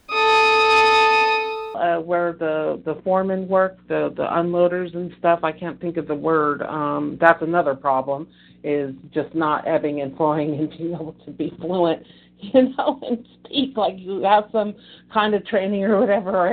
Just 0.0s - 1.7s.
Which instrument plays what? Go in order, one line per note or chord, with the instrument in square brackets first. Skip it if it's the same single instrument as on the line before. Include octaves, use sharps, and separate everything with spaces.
[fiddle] A4 D#6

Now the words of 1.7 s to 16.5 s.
uh where the the foremen work the the unloaders and stuff. I can't think of the word. Um that's another problem is just not ebbing and flowing and being able to be fluent you know, and speak like you have some kind of training or whatever or